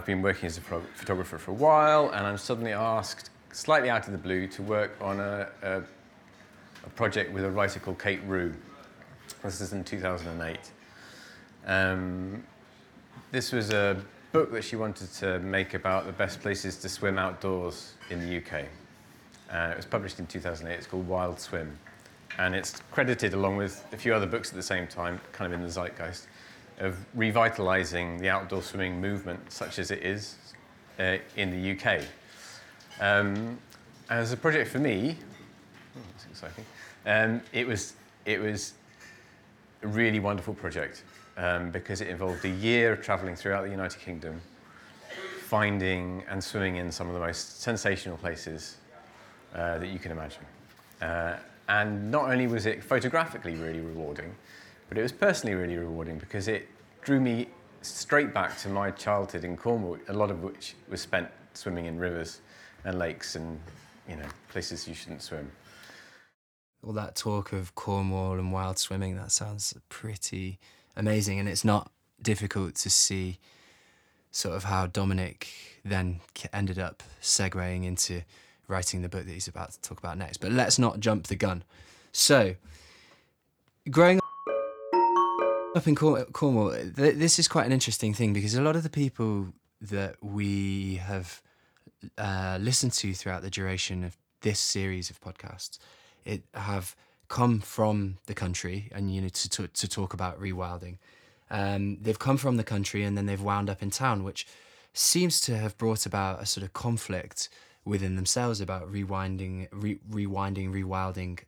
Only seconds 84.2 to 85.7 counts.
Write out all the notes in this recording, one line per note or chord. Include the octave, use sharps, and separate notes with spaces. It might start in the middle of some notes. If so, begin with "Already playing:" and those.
Already playing: C#6
A4 C#5
F4 A#5
C#6
A4 C#5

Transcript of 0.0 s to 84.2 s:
been working as a photographer for a while, and I'm suddenly asked, slightly out of the blue, to work on a, a, a project with a writer called Kate Rew. This is in 2008. Um, this was a book that she wanted to make about the best places to swim outdoors in the UK. Uh, it was published in 2008. It's called Wild Swim. And it's credited along with a few other books at the same time, kind of in the zeitgeist of revitalising the outdoor swimming movement, such as it is uh, in the UK. Um, as a project for me, oh, that's exciting. Um, it was it was a really wonderful project um, because it involved a year of travelling throughout the United Kingdom, finding and swimming in some of the most sensational places uh, that you can imagine. Uh, and not only was it photographically really rewarding, but it was personally really rewarding because it drew me straight back to my childhood in Cornwall, a lot of which was spent swimming in rivers and lakes and you know places you shouldn't swim. All that talk of Cornwall and wild swimming, that sounds pretty amazing, and it's not difficult to see sort of how Dominic then ended up segueing into writing the book that he's about to talk about next. But let's not jump the gun. So, growing